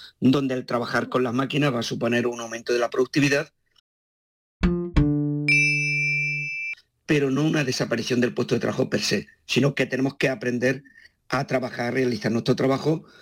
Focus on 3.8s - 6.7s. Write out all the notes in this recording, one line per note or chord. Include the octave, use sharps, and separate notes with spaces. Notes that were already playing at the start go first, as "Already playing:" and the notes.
F3
D3
D7 E7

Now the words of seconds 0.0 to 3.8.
donde el trabajar con las máquinas va a suponer un aumento de la productividad,